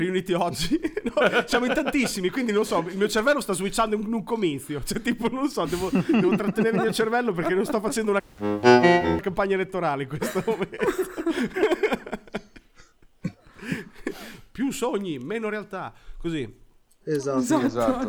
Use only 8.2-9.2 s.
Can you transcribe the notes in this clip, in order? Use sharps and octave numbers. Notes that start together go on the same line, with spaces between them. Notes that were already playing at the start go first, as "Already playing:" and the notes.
G#2
B2
F3
E2